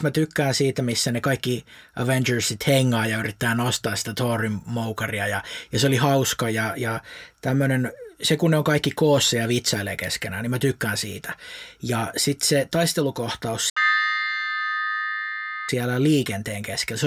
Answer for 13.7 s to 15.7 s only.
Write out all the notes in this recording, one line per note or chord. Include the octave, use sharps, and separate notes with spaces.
D#6 G6 A6 A#6 C7